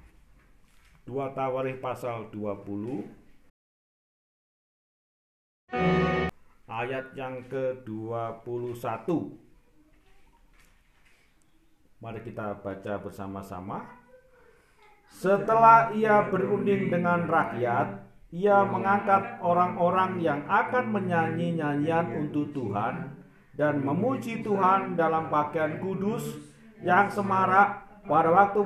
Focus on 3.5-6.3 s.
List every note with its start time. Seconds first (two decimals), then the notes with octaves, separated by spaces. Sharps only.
5.73 D#2 F3 B3 F#4